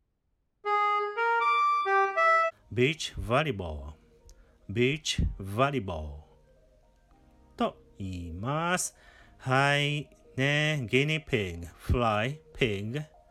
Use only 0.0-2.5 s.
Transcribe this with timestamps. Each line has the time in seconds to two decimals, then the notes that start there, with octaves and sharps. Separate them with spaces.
0.65 G#4
1.17 A#4
1.41 D6
1.86 G4
2.17 E5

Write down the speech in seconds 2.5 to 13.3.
ビーチバリボー。ビーチバリボー。と言います。はい。ね、ギニピグ、フライ、ピグ、